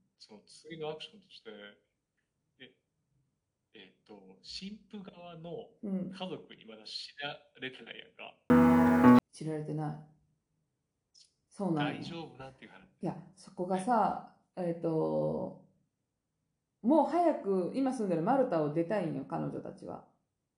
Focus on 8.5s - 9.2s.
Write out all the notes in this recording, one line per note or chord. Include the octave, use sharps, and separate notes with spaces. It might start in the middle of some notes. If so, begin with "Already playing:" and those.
Already playing: F#2 E3 B3
B2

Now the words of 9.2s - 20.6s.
知られてない。そうなんや大丈夫なんていう話。いや、そこがさ、えっ、と、もう早く今住んでるマルタを出たいんよ、彼女たちは。